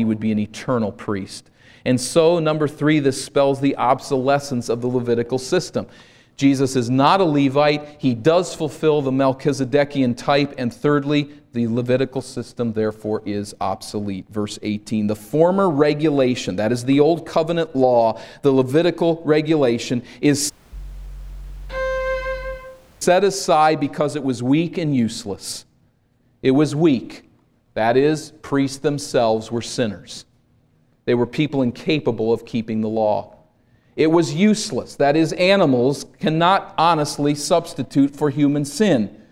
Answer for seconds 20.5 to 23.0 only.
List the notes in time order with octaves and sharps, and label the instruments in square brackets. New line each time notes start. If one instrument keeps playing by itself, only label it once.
[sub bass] F#1
[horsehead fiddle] C5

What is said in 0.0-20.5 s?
would be an eternal priest. And so, number three, this spells the obsolescence of the Levitical system. Jesus is not a Levite. He does fulfill the Melchizedekian type. And thirdly, the Levitical system therefore is obsolete. Verse 18 The former regulation, that is the old covenant law, the Levitical regulation, is